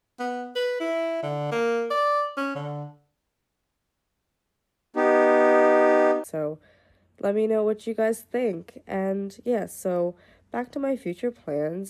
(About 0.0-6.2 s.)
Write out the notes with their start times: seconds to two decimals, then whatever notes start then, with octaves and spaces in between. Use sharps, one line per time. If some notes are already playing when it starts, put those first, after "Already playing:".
0.19 B3
0.56 B4
0.80 E4
1.23 D3
1.52 A#3
1.91 D5
2.37 C#4
2.55 D3
4.96 B3 D#4 G4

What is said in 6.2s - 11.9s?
So let me know what you guys think. And yeah, so back to my future plans.